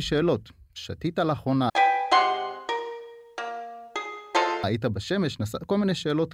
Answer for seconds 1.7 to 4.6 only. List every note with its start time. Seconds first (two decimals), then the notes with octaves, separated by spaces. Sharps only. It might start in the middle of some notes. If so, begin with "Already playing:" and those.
1.75 B4 G5 G#5
2.11 C3 G#3 F#5 C6
2.69 A#4
3.38 A#3
3.96 G#4
4.35 G#3 F4 A4 C5